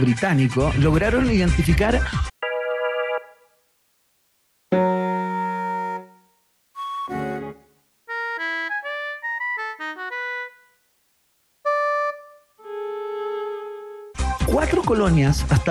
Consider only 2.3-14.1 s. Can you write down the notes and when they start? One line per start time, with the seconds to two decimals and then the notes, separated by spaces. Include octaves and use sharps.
2.42 B4 D#5 G#5 B5 D6 F6
4.72 F#3 A#4
6.76 C#6
7.09 D2 C#4 F#4 G#4
8.09 A#4
8.38 E4
8.70 G#5
8.84 D5
9.23 A#5
9.40 B5
9.58 A4
9.80 D#4
9.97 F#4
10.11 B4
11.66 D5
12.63 G#4 A4